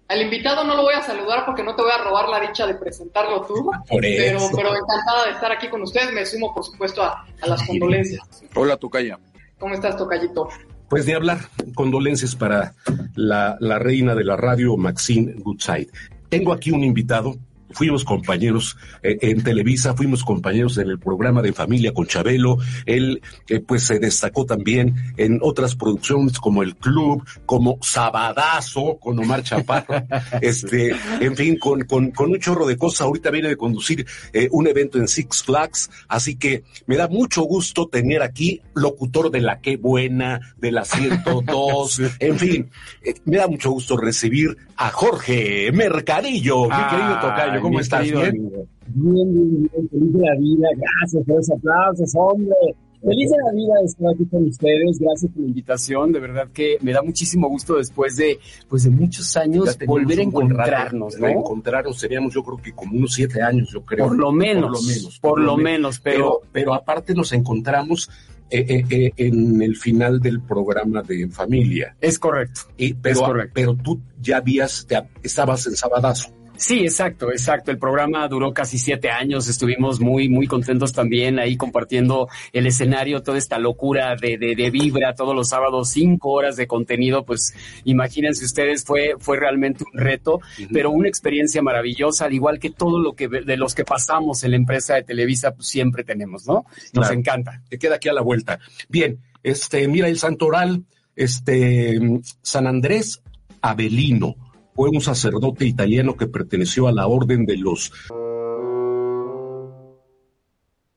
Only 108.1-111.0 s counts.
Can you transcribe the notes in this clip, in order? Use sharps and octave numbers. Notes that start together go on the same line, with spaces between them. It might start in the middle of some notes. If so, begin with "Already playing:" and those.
Already playing: A#2
B2
C3